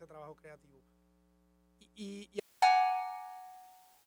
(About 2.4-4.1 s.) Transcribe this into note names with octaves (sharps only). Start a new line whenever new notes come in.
F#5 G#5 A#5 D6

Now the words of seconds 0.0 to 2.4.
trabajo creativo. Y,